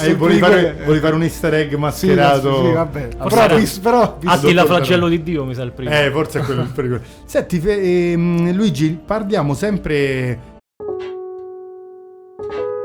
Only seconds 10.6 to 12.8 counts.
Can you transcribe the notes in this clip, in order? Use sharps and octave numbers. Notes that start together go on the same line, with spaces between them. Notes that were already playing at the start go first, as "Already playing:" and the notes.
G#4
F#4
G#4
G#4
B4